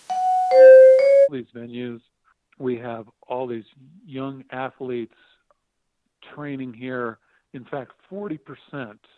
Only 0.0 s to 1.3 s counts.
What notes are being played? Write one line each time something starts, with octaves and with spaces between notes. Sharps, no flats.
F#5
C5
C#5